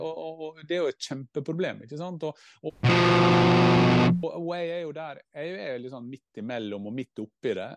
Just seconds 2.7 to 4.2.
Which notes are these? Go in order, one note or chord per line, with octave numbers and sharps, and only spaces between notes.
B2 F3